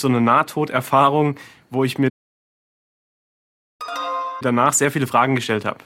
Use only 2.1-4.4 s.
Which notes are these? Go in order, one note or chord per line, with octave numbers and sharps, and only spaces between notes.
D#6
F5
C5